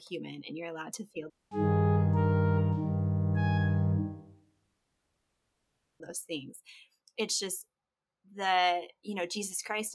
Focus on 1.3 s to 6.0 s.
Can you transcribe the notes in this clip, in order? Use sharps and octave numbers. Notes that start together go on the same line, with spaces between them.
G2 D#3 G#4
A#4
G2 D#3
G#5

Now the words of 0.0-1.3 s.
human and you're allowed to feel